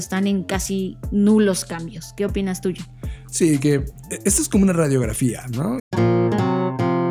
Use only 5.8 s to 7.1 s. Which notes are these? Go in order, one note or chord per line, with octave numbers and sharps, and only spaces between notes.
F#3
A#2 F3
G#3
C3 F#3
C3 F3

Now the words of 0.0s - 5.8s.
están en casi nulos cambios. ¿Qué opinas tú? Sí, que esto es como una radiografía, ¿no?